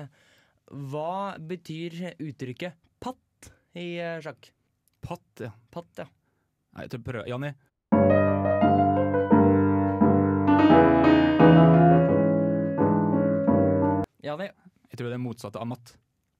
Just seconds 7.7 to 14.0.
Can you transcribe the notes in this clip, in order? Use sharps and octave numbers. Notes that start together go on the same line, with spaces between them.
G2 D3 C#5
D#5
D5
D#5
G2 D3 F5
F5
C5
B4
G2 D3 A#4
G2 D3
D4
D#4
E2 C#3 E3 E4
D#4
E2 C#3 E3 D#4
E4
F4
C#4
G#2 E3 C#4
G#2 E3 D4
C#4
G2 D#3 C#4
D4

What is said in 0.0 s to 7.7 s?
Hva betyr uttrykket patt i sjakk? Patt, ja. Patt, ja. Nei, jeg tror prøv. Janni?